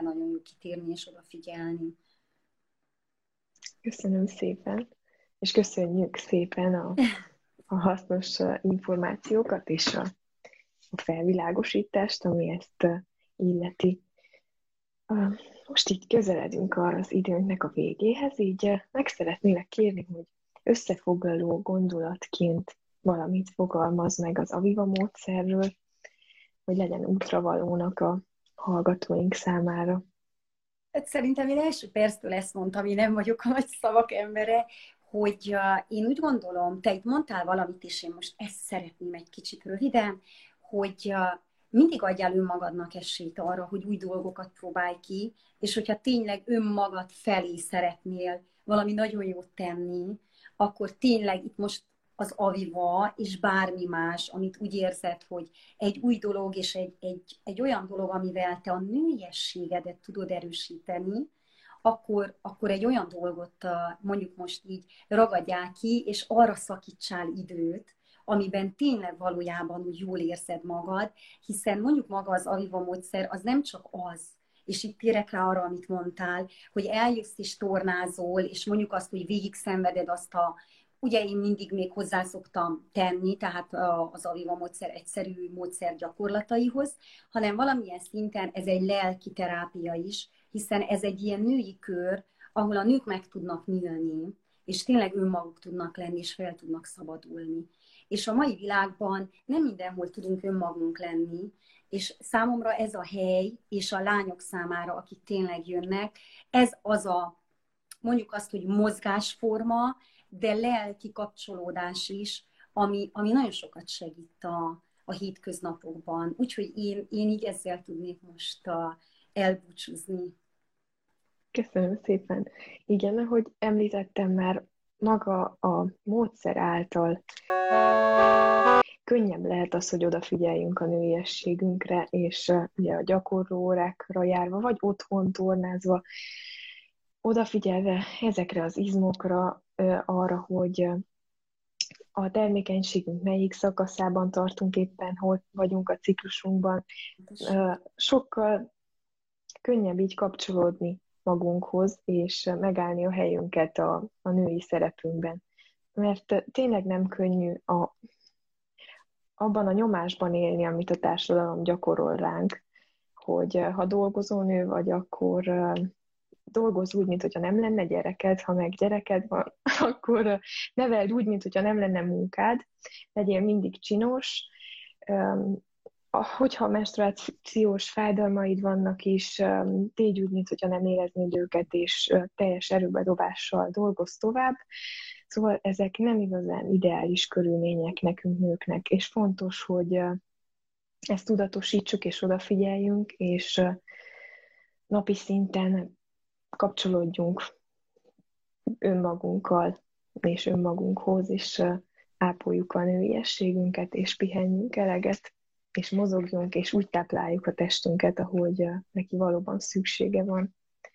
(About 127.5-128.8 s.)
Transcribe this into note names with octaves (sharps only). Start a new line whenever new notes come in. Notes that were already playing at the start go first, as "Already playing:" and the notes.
Already playing: F#4 C#5
A3
G4
B3 B4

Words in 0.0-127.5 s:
nagyon jó kitérni és odafigyelni. Köszönöm szépen, és köszönjük szépen a, a hasznos információkat és a, a felvilágosítást, ami ezt illeti. Most így közeledünk az időnknek a végéhez, így eh, meg szeretnélek kérni, hogy összefoglaló gondolatként valamit fogalmaz meg az Aviva módszerről, hogy legyen útravalónak a hallgatóink számára. Hát szerintem én első perctől ezt mondtam, én nem vagyok a nagy szavak embere, hogy uh, én úgy gondolom, te itt mondtál valamit, és én most ezt szeretném egy kicsit röviden, hogy uh, mindig adjál önmagadnak esélyt arra, hogy új dolgokat próbálj ki, és hogyha tényleg önmagad felé szeretnél valami nagyon jót tenni, akkor tényleg itt most az aviva és bármi más, amit úgy érzed, hogy egy új dolog és egy, egy, egy olyan dolog, amivel te a nőiességedet tudod erősíteni, akkor, akkor egy olyan dolgot mondjuk most így ragadjál ki, és arra szakítsál időt, amiben tényleg valójában úgy jól érzed magad, hiszen mondjuk maga az Aviva módszer az nem csak az, és itt térek rá arra, amit mondtál, hogy eljössz és tornázol, és mondjuk azt, hogy végig szenveded azt a Ugye én mindig még hozzászoktam tenni, tehát az Aviva módszer egyszerű módszer gyakorlataihoz, hanem valamilyen szinten ez egy lelki terápia is, hiszen ez egy ilyen női kör, ahol a nők meg tudnak nyílni, és tényleg önmaguk tudnak lenni, és fel tudnak szabadulni. És a mai világban nem mindenhol tudunk önmagunk lenni, és számomra ez a hely, és a lányok számára, akik tényleg jönnek, ez az a, mondjuk azt, hogy mozgásforma, de lelki kapcsolódás is, ami, ami nagyon sokat segít a, a hétköznapokban. Úgyhogy én, én így ezzel tudnék most a, elbúcsúzni. Köszönöm szépen. Igen, ahogy említettem már, maga a módszer által